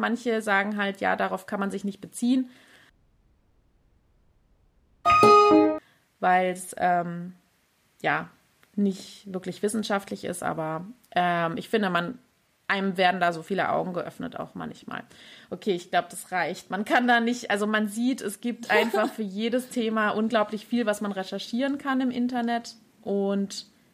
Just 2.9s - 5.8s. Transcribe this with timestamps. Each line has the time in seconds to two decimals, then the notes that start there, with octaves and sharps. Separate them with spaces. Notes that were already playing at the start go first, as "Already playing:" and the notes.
5.06 F5 D#6 D#7
5.23 G#4
5.51 D#4